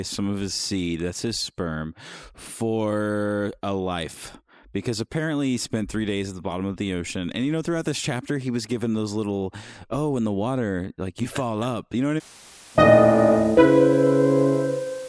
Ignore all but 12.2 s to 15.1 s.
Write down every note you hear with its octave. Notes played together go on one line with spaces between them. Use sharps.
D#1 A2 D5 D#5
C#3 E4 B4 C5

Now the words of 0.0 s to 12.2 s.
some of his seed, that's his sperm, for a life. Because apparently he spent three days at the bottom of the ocean. And you know, throughout this chapter, he was given those little, oh, in the water, like you fall up. You know what I